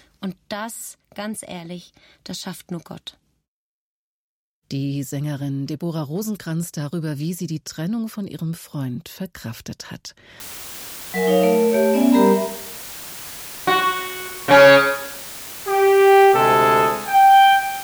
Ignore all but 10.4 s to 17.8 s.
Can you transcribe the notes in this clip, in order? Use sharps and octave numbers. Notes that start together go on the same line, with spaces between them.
F#3 A#4 E5 G#5
D#4 C#5 F5
A3 A#4 E5
A3 G4 C#5
B3 C#4 D5 E5 G#5
G3 G4 A#4 E5 A#5 B5
F#4
C#3 C#4
G4
D2 C3 G#3 G#4 A4
G5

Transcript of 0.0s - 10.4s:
Und das, ganz ehrlich, das schafft nur Gott. Die Sängerin Deborah Rosenkranz darüber, wie sie die Trennung von ihrem Freund verkraftet hat.